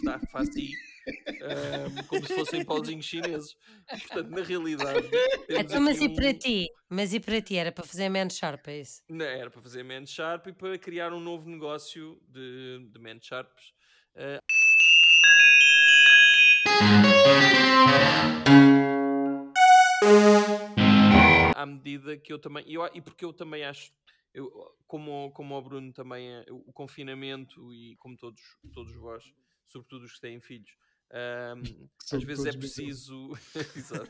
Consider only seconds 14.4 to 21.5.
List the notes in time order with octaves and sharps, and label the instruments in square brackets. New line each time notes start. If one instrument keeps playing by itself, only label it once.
[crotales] E7
E7
F7
E7
G#6
D#7
G7
F#7
G#6
D#7
[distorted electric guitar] G#4
G#2
C#5
C#3
G4
C4
C#3
D#2
[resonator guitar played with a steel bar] C#3
[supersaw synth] F#5
G#3
[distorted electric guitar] G#2 C4
[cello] E2 D#3 [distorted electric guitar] F#5 G5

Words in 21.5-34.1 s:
à medida que eu também. Eu, e porque eu também acho, eu, como, como o Bruno também, é, o confinamento e como todos, todos vós, sobretudo os que têm filhos, ahm, às vezes é preciso.